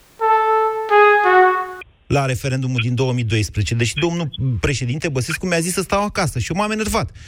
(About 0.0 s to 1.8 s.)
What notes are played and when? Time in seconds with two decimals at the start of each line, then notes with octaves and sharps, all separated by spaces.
0.21 A4
0.91 G#4
1.25 F#4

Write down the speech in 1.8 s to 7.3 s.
la referendumul din 2012. Deși domnul președinte Băsescu mi-a zis să stau acasă și eu m-am enervat.